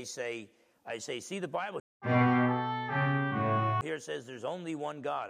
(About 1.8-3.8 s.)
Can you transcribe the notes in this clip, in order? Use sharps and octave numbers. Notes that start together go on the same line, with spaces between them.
B2 G4
A4
C#3 G4
A2 F#4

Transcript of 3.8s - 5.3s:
here says there's only one God.